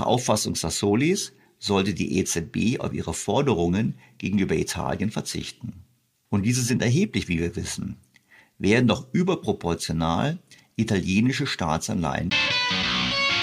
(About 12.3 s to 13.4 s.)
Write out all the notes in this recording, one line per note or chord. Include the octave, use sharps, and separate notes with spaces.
D4 C5
B4
F#2
B1
C#5
F3 C#4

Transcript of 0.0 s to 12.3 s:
Auffassung Sassolis sollte die EZB auf ihre Forderungen gegenüber Italien verzichten. Und diese sind erheblich, wie wir wissen, werden doch überproportional italienische Staatsanleihen